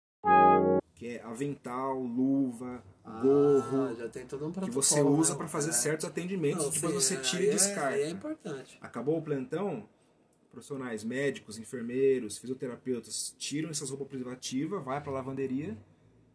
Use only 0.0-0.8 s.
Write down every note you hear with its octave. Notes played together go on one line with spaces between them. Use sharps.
F#2 D#3 G#3 C#4 G#4 G#5